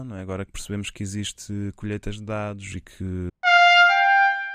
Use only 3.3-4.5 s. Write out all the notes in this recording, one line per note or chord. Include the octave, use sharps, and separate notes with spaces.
F5
G5